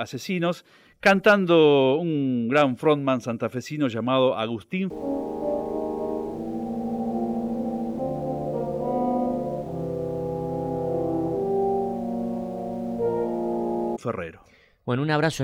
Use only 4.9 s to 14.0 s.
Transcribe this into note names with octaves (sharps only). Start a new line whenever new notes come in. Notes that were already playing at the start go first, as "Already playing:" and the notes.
Already playing: D#2 D#3 G#3
C#4
D4
D#4
D#4
A2 E3 G3 A#3 E4
F4
C4
D2 D3 F3 C4
C4
A#3
B3
F2 C3 E3
C4
F4
A#2 F#3 A#3 G4
A#2 F3 G#3 A#4